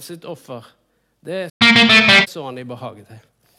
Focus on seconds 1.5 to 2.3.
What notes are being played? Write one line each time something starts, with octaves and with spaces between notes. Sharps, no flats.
A#3
A#3
A3
G3